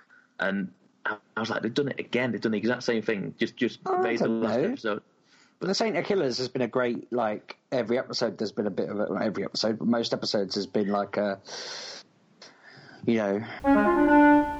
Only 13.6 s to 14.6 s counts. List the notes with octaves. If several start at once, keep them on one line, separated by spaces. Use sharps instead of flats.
C#4
G#3
F4
D4
D4